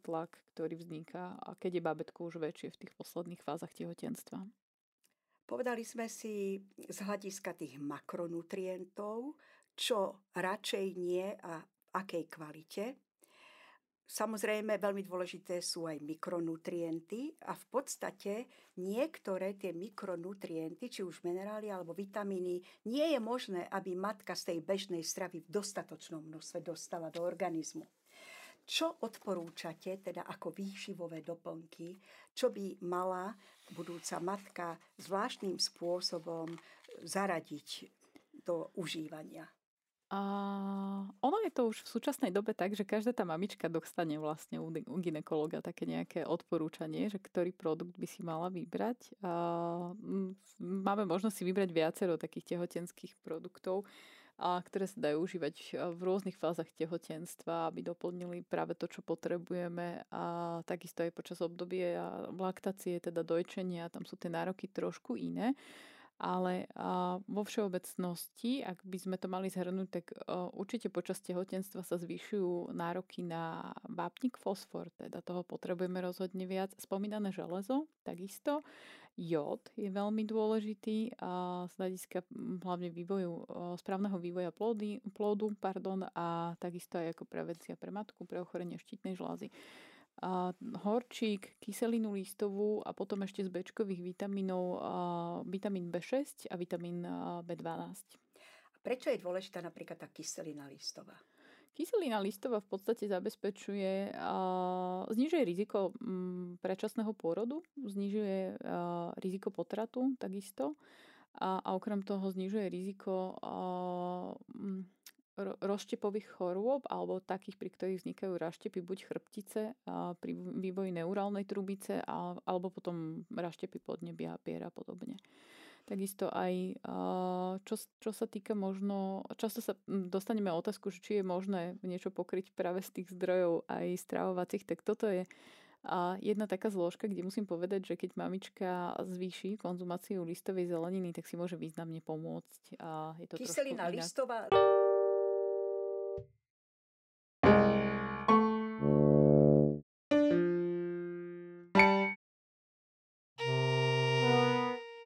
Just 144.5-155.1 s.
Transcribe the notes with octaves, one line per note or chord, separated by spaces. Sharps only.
G4 A#4 D5
C2 G#3
A3 C#6
D2
D4
F3
G3 A5 C#7
C3 A#4
B3